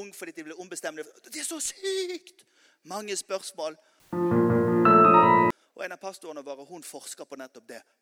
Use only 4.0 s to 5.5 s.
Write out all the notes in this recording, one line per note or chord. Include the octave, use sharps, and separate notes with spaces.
F3
A#2
A#2
F3
A3 E6
F3 D#6
A#5
A#2 B5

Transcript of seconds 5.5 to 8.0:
Og en av pastorene våre hun forsker på nettopp det.